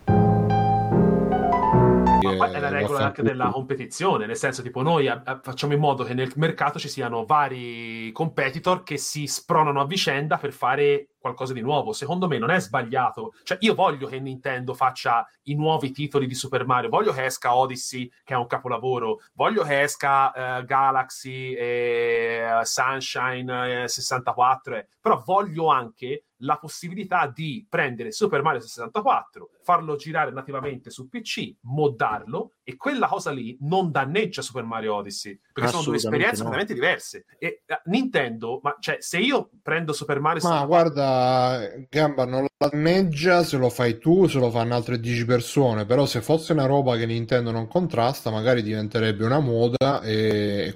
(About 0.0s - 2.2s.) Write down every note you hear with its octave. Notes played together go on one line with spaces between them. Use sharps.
A1 A2 F3 G#3 G5
G5
C2 C3 F3 G#3
F#5
F5
B5
A5
B1 B2 F#3 A3
A5